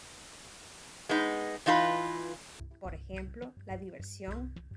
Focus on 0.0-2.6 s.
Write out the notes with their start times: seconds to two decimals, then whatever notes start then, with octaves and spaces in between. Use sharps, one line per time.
1.09 G#3 B3 D#4
1.66 E3 D#4 F4 A4 B4